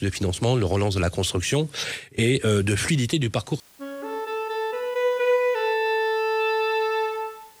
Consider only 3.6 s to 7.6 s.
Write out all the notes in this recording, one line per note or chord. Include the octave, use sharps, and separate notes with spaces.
C#4
A4
A4
A4
B4
B4
B4
A4